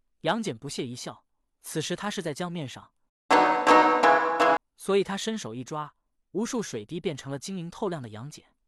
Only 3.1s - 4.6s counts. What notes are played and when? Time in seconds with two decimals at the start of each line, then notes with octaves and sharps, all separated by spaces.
3.31 D3 F#3 B3 D#4
3.67 D3 F#3 B3 D#4
4.03 C#3 E3 G#3
4.40 C#3 E3 G#3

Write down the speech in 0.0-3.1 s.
杨戬不屑一笑。此时他是在江面上，